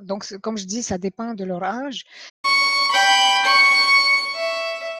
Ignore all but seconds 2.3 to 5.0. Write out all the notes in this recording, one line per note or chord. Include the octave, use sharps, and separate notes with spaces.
C#6
G5 B5
C#6 C#7
E5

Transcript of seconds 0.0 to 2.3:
Donc, comme je dis, ça dépend de leur âge,